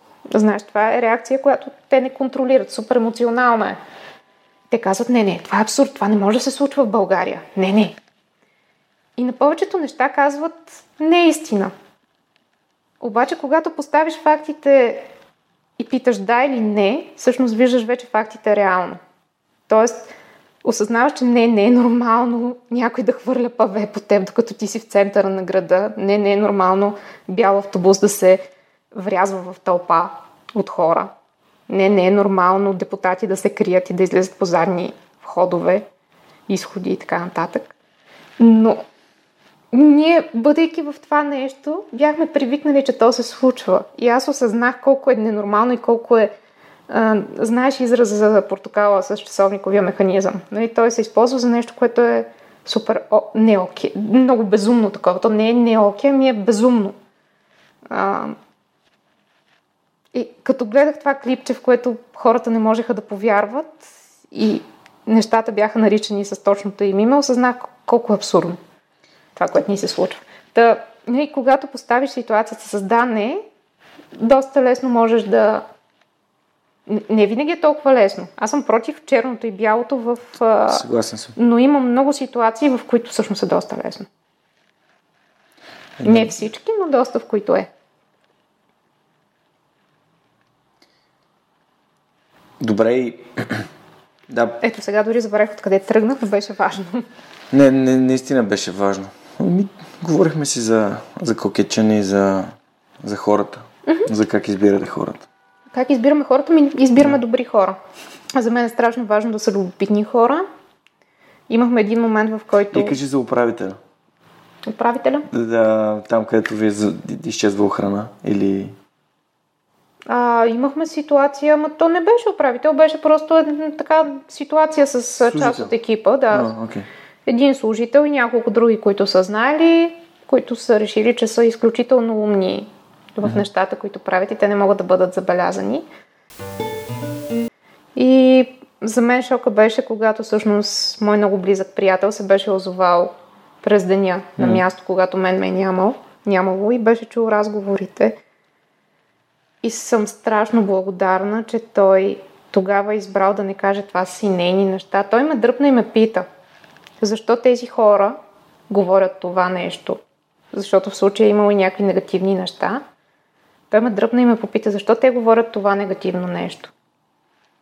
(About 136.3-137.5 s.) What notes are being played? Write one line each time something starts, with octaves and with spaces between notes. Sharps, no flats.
G2
A4
B2
D4
A#3